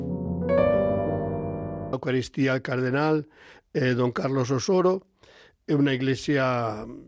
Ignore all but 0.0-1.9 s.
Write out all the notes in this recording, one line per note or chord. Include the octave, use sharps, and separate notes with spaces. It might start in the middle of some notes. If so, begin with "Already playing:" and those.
Already playing: F2 C#3 B3
F#3
F2
B3
C#5
G#1 D5
G3
G2
D#3